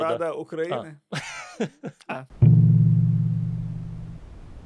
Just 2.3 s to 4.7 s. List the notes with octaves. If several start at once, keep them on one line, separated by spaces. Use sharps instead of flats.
A#2 D3 E3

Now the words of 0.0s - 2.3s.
Рада України. А,